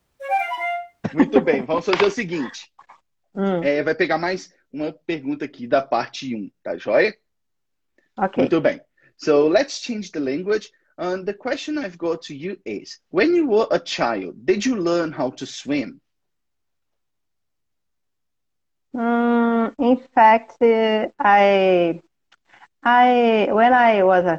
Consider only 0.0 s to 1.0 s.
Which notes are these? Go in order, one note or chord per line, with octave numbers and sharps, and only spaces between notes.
C#5
G5
F5
B5
F5